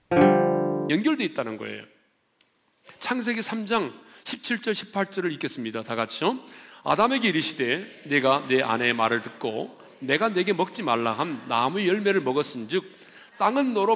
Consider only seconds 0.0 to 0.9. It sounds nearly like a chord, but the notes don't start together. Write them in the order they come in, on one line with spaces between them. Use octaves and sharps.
F3 D3 G3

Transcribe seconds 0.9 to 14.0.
연결되어 있다는 거예요. 창세기 3장 17절 18절을 읽겠습니다. 다 같이요. 아담에게 이르시되 내가 내 아내의 말을 듣고 내가 내게 먹지 말라 함 나무의 열매를 먹었은즉 땅은 너로